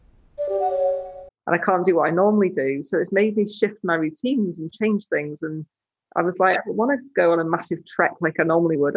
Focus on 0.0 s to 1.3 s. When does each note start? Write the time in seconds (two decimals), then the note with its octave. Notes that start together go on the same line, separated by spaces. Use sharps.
0.38 D5
0.49 G4
0.60 F#5
0.70 C#5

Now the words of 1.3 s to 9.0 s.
and I can't do what I normally do. So it's made me shift my routines and change things. And I was like, I want to go on a massive trek like I normally would.